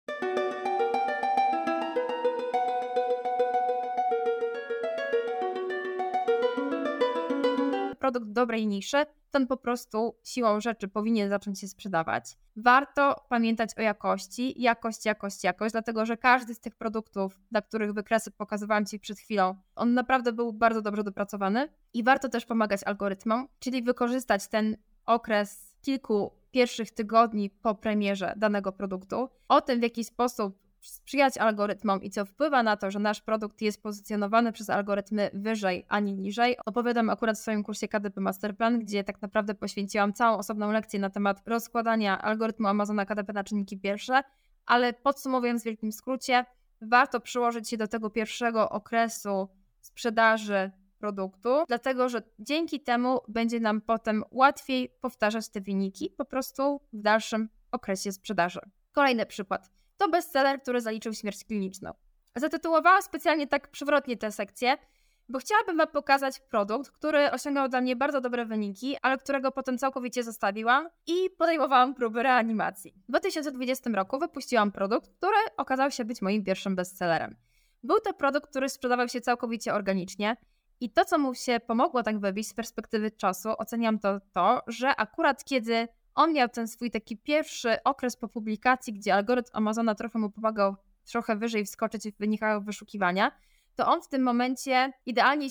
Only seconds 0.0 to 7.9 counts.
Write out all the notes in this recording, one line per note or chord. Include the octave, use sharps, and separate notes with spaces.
D5
F#4
D5
F#4
G5
A#4
G5
D5
G5
G5
E4
E4
A#5
B4
A#5
B4
B4
F#5
B4
F#5
B4
B4
F#5
B4
F#5
B4
F#5
F#5
A#4
A#4
A#4
C#5
A#4
E5
C#5
A#4
F#5
F#4
F#4
D5
F#4
F#5
F#5
A#4
B4
C#4
E4
D5
B4
E4
C#4
B4
C#4
G4